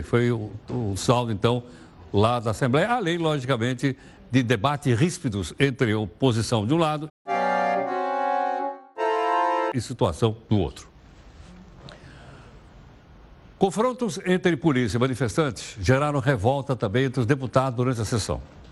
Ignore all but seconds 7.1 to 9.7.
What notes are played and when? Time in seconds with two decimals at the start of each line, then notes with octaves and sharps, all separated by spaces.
7.28 B2 F#3 C#4 G4 D5 F5
7.85 C4 C#4 F#4
8.98 E4 F4 A4 C5 A5 A#5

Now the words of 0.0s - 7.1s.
Foi o, o saldo, então, lá da Assembleia, além, logicamente, de debates ríspidos entre oposição de um lado